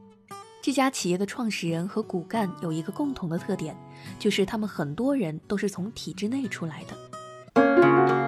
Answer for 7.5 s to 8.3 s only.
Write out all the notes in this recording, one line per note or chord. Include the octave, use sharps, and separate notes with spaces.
A#3 C#4
F4
C#3
F#4
A#3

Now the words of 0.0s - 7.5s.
这家企业的创始人和骨干有一个共同的特点，就是他们很多人都是从体制内出来的。